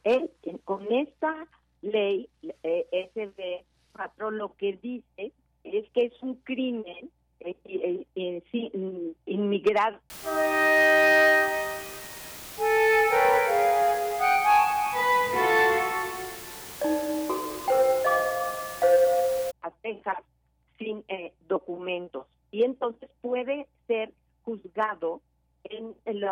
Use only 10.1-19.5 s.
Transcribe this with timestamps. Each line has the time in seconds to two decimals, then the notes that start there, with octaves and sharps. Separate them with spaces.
10.26 D#4 G4 D#5
12.58 A4 G#5
13.10 A#4 B4 C#5 G5
13.46 G#4 F5
14.19 F#5 G5 D#6 F#6
14.44 G#5 A5 C#6 D#6
14.94 B4
15.34 F4 F#4 A4
16.81 D#4 D5
17.29 F#4 A4
17.68 A#4 C5 G5
18.04 D#5 F5 D6
18.82 C5 F5